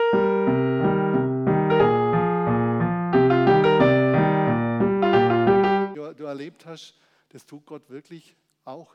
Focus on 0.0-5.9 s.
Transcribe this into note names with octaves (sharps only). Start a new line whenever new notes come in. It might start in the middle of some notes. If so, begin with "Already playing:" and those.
Already playing: A#4
G3
C3
D#3 G3
C3
D#3 G3
A#4
A#2 G#4
F3
A#2
F3
C3 G4
F4
D#3 G3 G4
A#4
C3 D5
D#3 G3
A#2
G3
F4
A#2 G4
F4
G3 G4
G4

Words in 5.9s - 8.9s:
du erlebt hast, das tut Gott wirklich auch